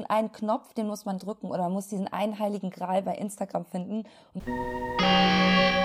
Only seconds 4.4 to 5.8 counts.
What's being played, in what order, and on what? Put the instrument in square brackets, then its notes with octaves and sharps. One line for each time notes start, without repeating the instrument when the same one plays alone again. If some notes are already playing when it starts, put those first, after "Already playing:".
[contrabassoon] B2 [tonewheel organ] A#5
[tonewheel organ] F#3 [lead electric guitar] G#4 G5 [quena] C#5